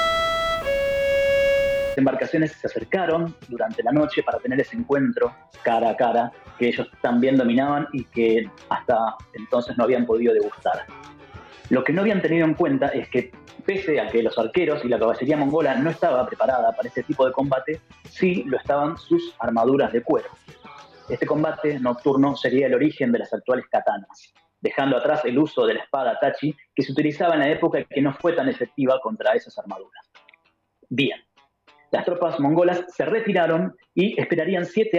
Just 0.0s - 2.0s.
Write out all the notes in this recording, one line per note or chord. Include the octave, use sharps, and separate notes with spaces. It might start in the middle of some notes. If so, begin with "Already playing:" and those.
Already playing: E5
C#5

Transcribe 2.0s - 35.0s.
embarcaciones se acercaron durante la noche para tener ese encuentro cara a cara que ellos también dominaban y que hasta entonces no habían podido degustar. Lo que no habían tenido en cuenta es que pese a que los arqueros y la caballería mongola no estaba preparada para este tipo de combate, sí lo estaban sus armaduras de cuero. Este combate nocturno sería el origen de las actuales katanas, dejando atrás el uso de la espada tachi que se utilizaba en la época y que no fue tan efectiva contra esas armaduras. Bien, las tropas mongolas se retiraron y esperarían siete